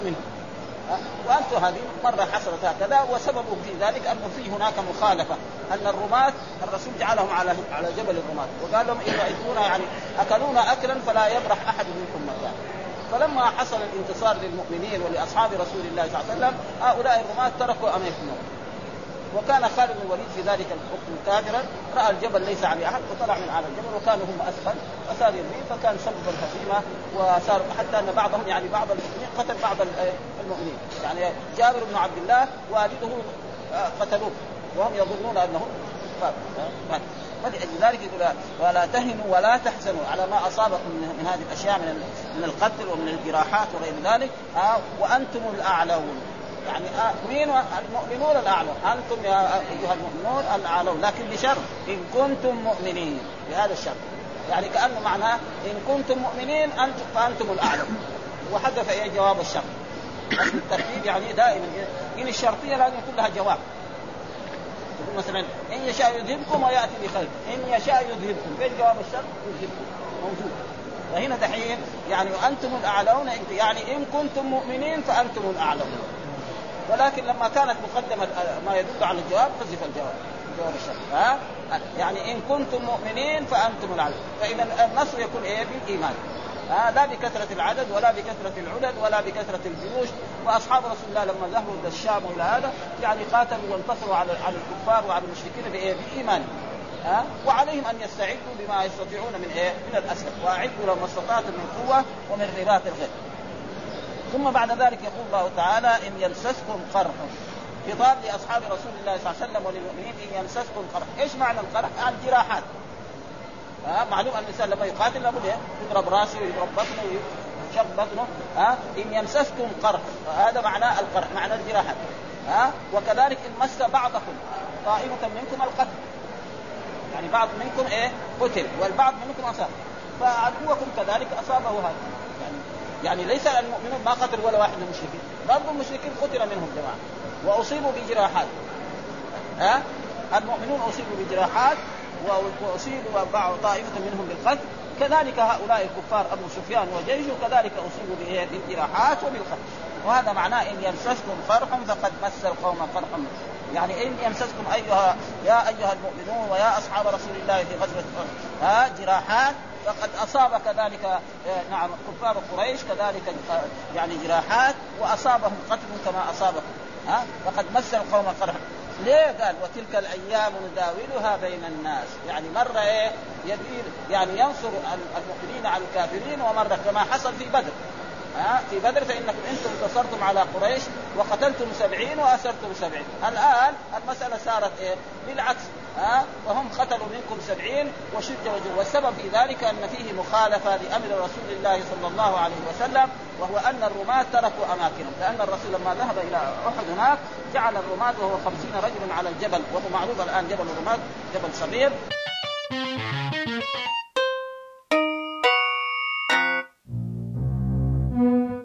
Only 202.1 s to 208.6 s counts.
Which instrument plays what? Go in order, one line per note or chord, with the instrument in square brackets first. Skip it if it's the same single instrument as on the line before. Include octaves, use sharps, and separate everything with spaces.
[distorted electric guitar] D5
F#5
D5
C4
C4
A2
C#3
D#4
A#3
C#5
B3
A#5
[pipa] C5
[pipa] D#4 [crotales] D#6 D7
[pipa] B4 F#5 [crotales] C#6 C#7 F7
[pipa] F3 C4 A#5 [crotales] F#6 B6 C#7
[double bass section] A#1
C2
B3